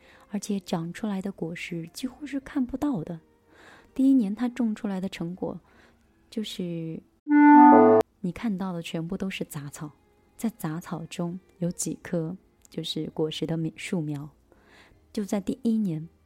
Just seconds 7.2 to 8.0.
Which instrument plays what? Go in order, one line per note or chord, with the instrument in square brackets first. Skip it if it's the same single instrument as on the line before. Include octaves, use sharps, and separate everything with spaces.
[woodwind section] D4
B3
A2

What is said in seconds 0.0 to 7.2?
而且长出来的果实几乎是看不到的。第一年他种出来的成果，就是